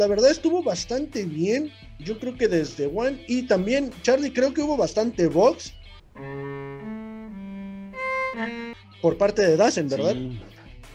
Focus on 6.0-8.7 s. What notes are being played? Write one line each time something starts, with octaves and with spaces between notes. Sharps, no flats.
C#3
A3
G3
C5
A#3